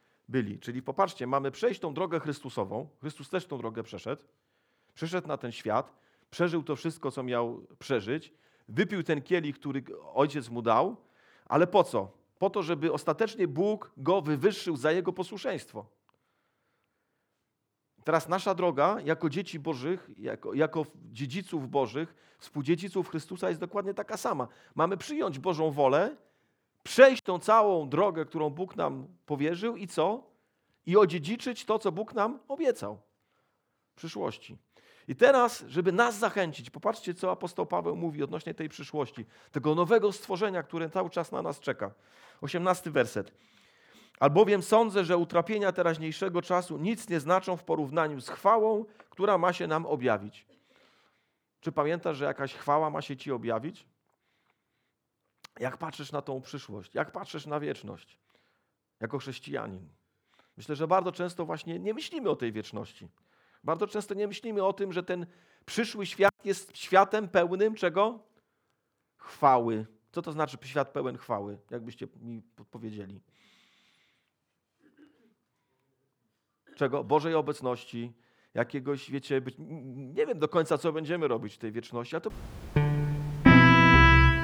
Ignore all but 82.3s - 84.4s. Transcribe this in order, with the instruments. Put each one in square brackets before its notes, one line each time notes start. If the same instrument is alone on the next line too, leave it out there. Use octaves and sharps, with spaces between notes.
[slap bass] D3
[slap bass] B2 F3 C4 [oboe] E4
[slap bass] C2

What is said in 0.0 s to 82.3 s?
byli. Czyli popatrzcie, mamy przejść tą drogę Chrystusową. Chrystus też tą drogę przeszedł. Przeszedł na ten świat, przeżył to wszystko, co miał przeżyć, wypił ten kielich, który ojciec mu dał, ale po co? Po to, żeby ostatecznie Bóg go wywyższył za jego posłuszeństwo. Teraz nasza droga jako dzieci Bożych, jako, jako dziedziców Bożych, współdziedziców Chrystusa jest dokładnie taka sama. Mamy przyjąć Bożą wolę, przejść tą całą drogę, którą Bóg nam powierzył i co? I odziedziczyć to, co Bóg nam obiecał w przyszłości. I teraz, żeby nas zachęcić, popatrzcie, co apostoł Paweł mówi odnośnie tej przyszłości, tego nowego stworzenia, które cały czas na nas czeka. 18 werset. Albowiem sądzę, że utrapienia teraźniejszego czasu nic nie znaczą w porównaniu z chwałą, która ma się nam objawić. Czy pamiętasz, że jakaś chwała ma się ci objawić? Jak patrzysz na tą przyszłość? Jak patrzysz na wieczność? Jako chrześcijanin. Myślę, że bardzo często właśnie nie myślimy o tej wieczności. Bardzo często nie myślimy o tym, że ten przyszły świat jest światem pełnym czego? Chwały. Co to znaczy świat pełen chwały? Jakbyście mi podpowiedzieli. Czego? Bożej obecności, jakiegoś, wiecie, być, nie wiem do końca, co będziemy robić w tej wieczności, ale to